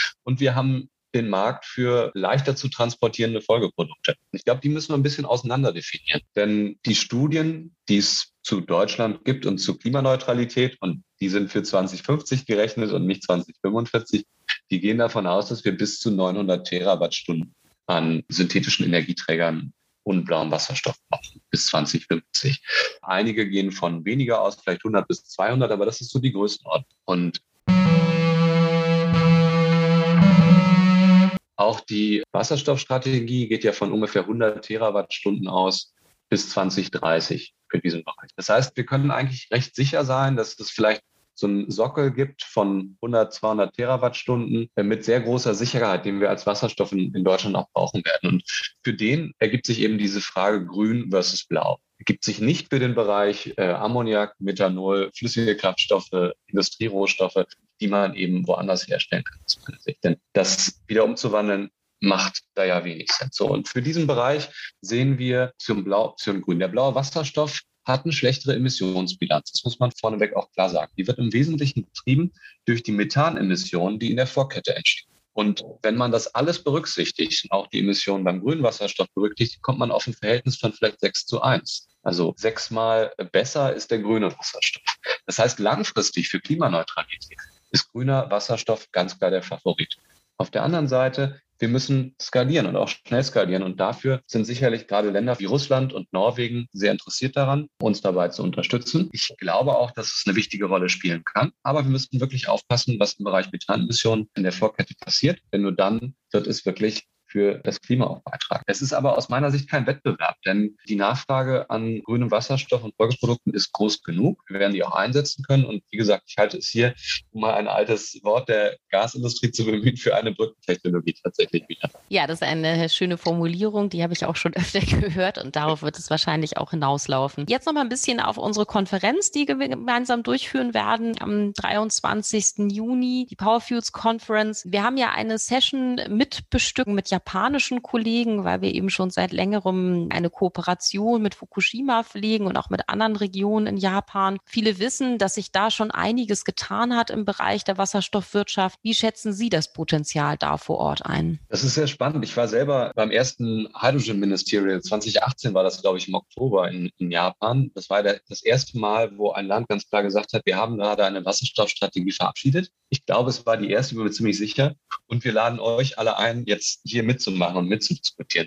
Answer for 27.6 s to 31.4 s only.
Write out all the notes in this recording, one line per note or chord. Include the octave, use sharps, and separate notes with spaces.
F#3
E3
E3
G3
F#3
E3
F#3